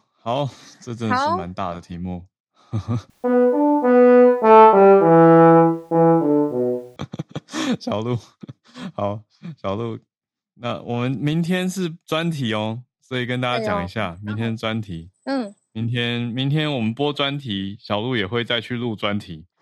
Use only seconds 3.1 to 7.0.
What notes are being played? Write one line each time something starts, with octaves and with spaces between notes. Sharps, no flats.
B3
D4
B3
A3
G3
E3
E3
D3
B2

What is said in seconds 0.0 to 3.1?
好，这真的是蛮大的题目。